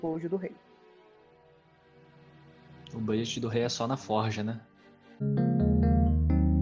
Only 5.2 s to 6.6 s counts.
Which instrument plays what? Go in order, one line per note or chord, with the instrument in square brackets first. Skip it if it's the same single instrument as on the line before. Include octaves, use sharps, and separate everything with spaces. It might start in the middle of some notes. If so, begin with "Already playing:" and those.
Already playing: [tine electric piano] C#3 G#3
F3 A#3
D#2 G#3
D#2 A#3
D#3
F#3 C4 D#4